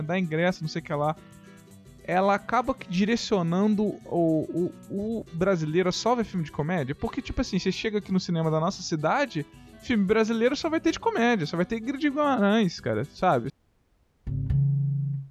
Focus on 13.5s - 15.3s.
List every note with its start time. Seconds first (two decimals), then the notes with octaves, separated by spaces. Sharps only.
14.27 G#1 C#3
14.50 C#3 E3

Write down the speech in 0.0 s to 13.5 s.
Dá ingresso, não sei o que lá. Ela acaba direcionando o, o, o brasileiro a só ver filme de comédia. Porque, tipo assim, você chega aqui no cinema da nossa cidade, filme brasileiro só vai ter de comédia, só vai ter Ingrid Guimarães, cara, sabe?